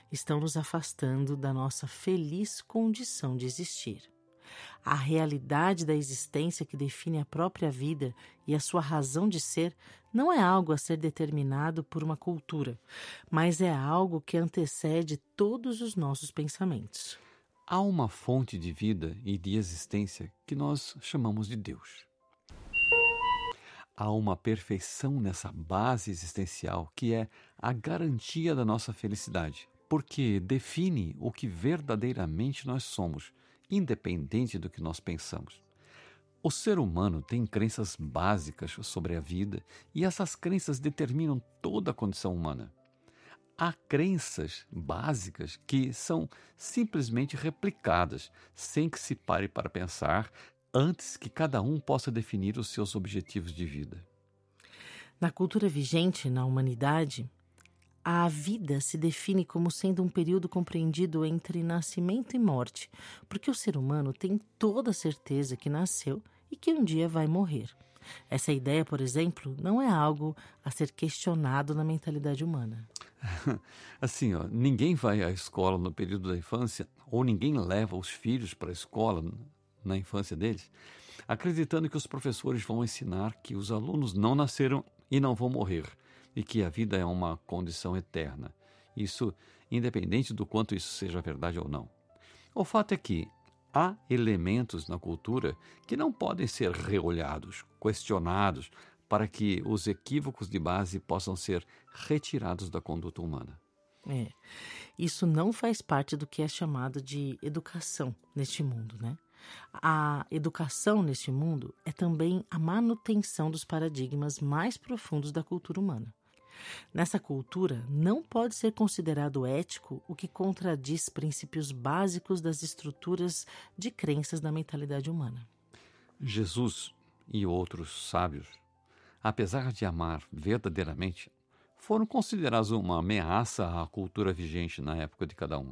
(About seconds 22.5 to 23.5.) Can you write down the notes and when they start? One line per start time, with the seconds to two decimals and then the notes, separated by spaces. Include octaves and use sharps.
22.74 F7
22.92 A#4
23.20 B5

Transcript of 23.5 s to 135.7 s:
Há uma perfeição nessa base existencial que é a garantia da nossa felicidade, porque define o que verdadeiramente nós somos, independente do que nós pensamos. O ser humano tem crenças básicas sobre a vida e essas crenças determinam toda a condição humana há crenças básicas que são simplesmente replicadas, sem que se pare para pensar, antes que cada um possa definir os seus objetivos de vida. Na cultura vigente na humanidade, a vida se define como sendo um período compreendido entre nascimento e morte, porque o ser humano tem toda a certeza que nasceu e que um dia vai morrer. Essa ideia, por exemplo, não é algo a ser questionado na mentalidade humana. Assim, ó, ninguém vai à escola no período da infância, ou ninguém leva os filhos para a escola na infância deles, acreditando que os professores vão ensinar que os alunos não nasceram e não vão morrer, e que a vida é uma condição eterna. Isso independente do quanto isso seja verdade ou não. O fato é que há elementos na cultura que não podem ser reolhados, questionados, para que os equívocos de base possam ser retirados da conduta humana. É. Isso não faz parte do que é chamado de educação neste mundo, né? A educação neste mundo é também a manutenção dos paradigmas mais profundos da cultura humana. Nessa cultura, não pode ser considerado ético o que contradiz princípios básicos das estruturas de crenças da mentalidade humana. Jesus e outros sábios, apesar de amar verdadeiramente, foram considerados uma ameaça à cultura vigente na época de cada um.